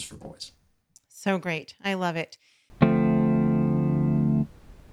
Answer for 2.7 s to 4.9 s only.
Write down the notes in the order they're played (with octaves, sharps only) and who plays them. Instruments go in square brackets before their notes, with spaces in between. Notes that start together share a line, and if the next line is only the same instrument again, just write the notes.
[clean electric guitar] D2 F3 A3 C4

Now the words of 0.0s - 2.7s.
for boys. So great. I love it.